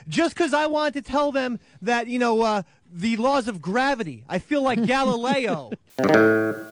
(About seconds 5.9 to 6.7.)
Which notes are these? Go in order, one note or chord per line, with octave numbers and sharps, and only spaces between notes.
C3
G2
D#3
A2